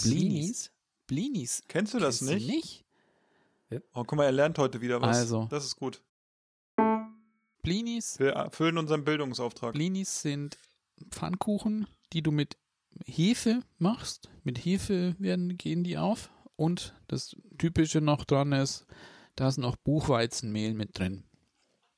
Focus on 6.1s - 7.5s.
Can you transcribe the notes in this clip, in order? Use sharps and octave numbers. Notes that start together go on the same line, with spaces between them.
A3